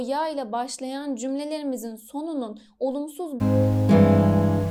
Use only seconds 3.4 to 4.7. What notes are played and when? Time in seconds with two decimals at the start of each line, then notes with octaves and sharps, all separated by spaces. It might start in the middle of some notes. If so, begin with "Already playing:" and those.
Already playing: G#2 C4 C5
3.89 G2 E3 G#3